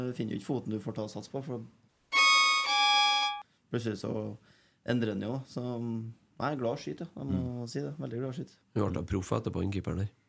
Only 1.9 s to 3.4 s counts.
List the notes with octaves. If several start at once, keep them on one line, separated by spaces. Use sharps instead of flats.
C#6 D#6
G#5 D6